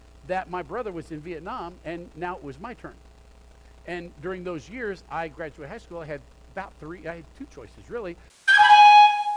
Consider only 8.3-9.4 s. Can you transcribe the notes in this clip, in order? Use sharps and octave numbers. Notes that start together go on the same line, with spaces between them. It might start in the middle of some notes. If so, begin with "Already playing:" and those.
G6
G#6
G#5
B5
G#5